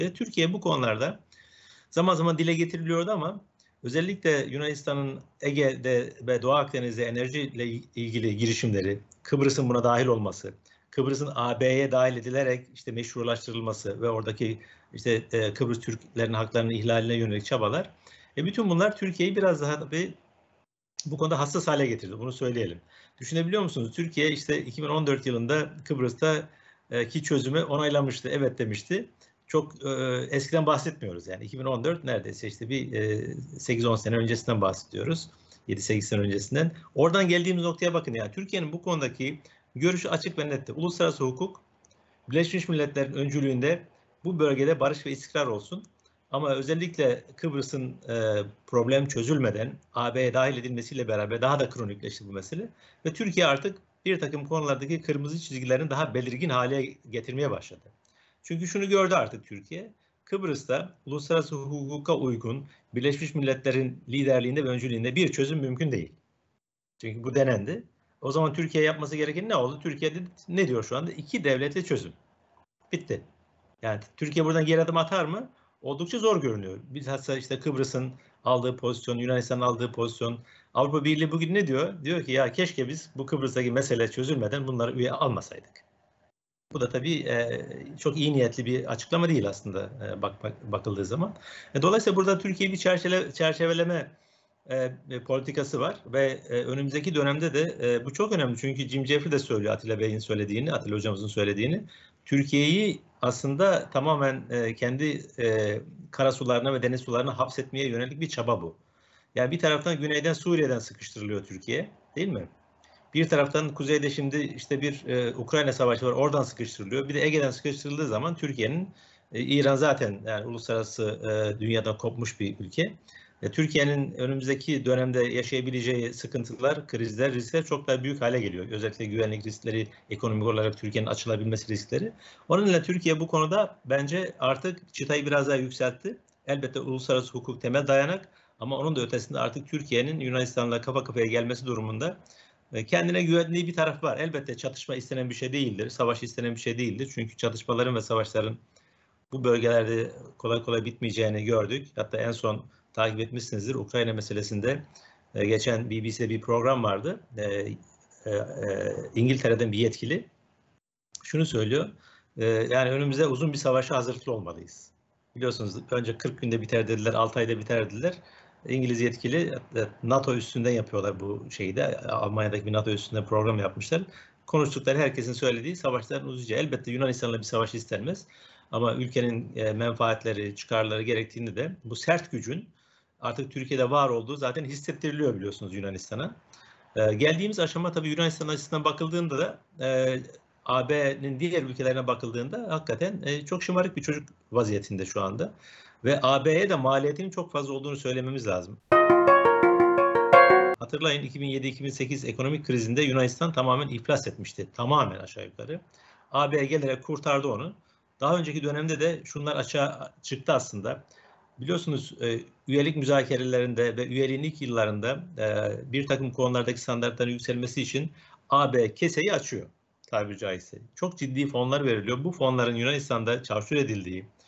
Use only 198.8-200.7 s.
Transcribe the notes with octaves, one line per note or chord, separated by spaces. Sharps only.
F4 D#5
F4
C#5
A#4
F4
F4
C#5
A#4
C5 C#5 F5
F#4